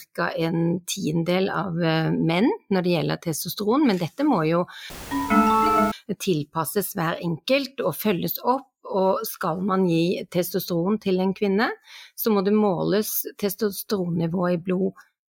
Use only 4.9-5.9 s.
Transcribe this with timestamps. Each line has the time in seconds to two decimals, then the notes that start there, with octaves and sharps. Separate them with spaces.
5.11 C#4 B5
5.30 G#3 A3 D4 A4
5.47 A5 C#6
5.62 D#4 G#4 F5
5.76 G#3 E5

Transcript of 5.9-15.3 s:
tilpasses hver enkelt og følges opp. Og skal man gi testosteron til en kvinne, så må det måles testosteronnivået i blod